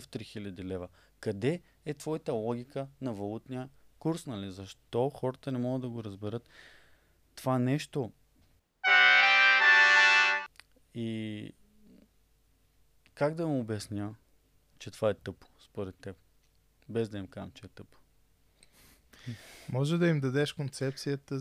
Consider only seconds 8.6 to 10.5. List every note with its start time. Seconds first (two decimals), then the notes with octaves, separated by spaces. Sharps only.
8.85 G3 C4 G4 F#5
9.23 G5
9.60 G3 D4 F#4 A5
9.96 A5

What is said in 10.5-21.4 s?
И как да му обясня, че това е тъпо, според теб? Без да им казвам, че е тъпо. Може да им дадеш концепцията